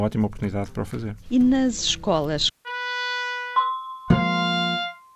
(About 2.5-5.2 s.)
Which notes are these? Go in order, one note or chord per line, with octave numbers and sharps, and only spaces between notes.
B4
C6
F3 G#3 A#3 F5